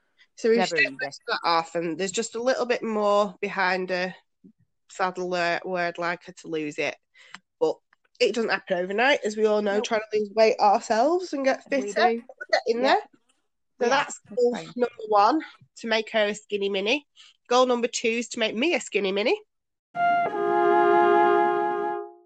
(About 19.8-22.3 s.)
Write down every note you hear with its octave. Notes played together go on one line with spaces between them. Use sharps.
F5
F4 G#4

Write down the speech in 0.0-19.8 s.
So we've that off, and there's just a little bit more behind her saddle I'd like her to lose it, it doesn't happen overnight, as we all know. Nope. Trying to lose weight ourselves and get fitter, get in yeah. there. So yeah, that's goal that's number one to make her a skinny mini. Goal number two is to make me a skinny mini.